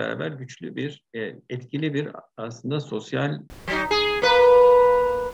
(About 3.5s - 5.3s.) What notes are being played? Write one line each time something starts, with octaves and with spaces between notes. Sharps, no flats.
F#3 D#4
G#4
A#3 B4